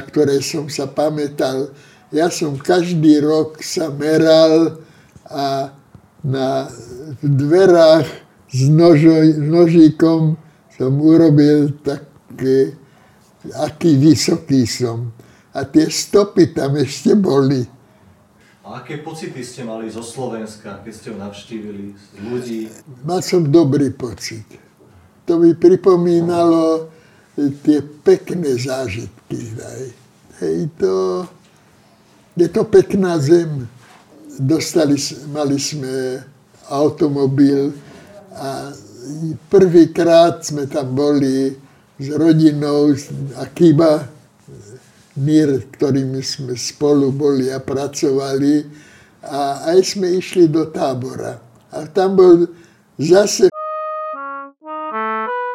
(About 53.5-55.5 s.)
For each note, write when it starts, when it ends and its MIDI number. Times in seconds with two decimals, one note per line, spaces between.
53.54 54.10 75
54.14 54.44 61
54.64 54.88 63
54.92 55.25 57
55.27 55.52 71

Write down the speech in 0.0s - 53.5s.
ktoré som sa pamätal. Ja som každý rok sa meral a na dverách s nožo, nožíkom som urobil také, aký vysoký som. A tie stopy tam ešte boli. A aké pocity ste mali zo Slovenska, keď ste ho navštívili, z ľudí? Mal som dobrý pocit. To mi pripomínalo tie pekné zážitky. Hej, hej to, je to pekná zem. Dostali, mali sme automobil a prvýkrát sme tam boli s rodinou Akiba, mír, ktorými sme spolu boli a pracovali. A aj sme išli do tábora. A tam bol zase